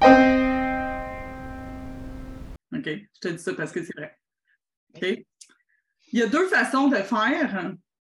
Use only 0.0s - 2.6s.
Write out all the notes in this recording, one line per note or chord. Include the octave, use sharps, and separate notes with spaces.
C4 C5 D#5 G5